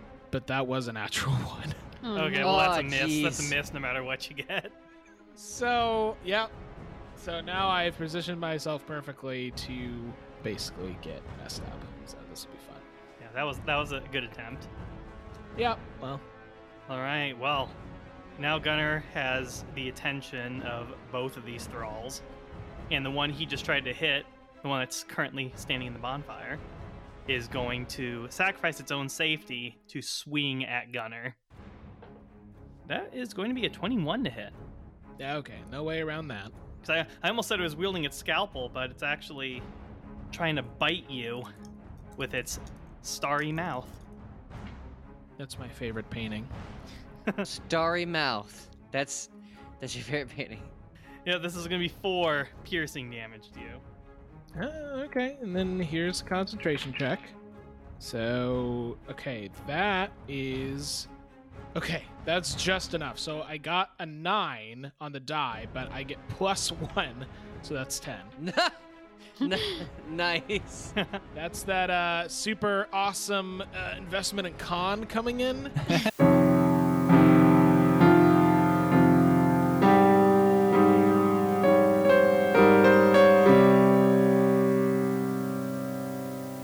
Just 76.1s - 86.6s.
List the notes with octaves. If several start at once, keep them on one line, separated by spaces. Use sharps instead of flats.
F2 C3 D#3 C#5
F2 C3 D#3
F2 C3 D#3 F4
F2 C3 D#3 F4
G#2 G3 G4
G#2 G3
G#2 G3 C#5
C#5
C5
G#2 G3 A#4
C5
C#5
C3 G3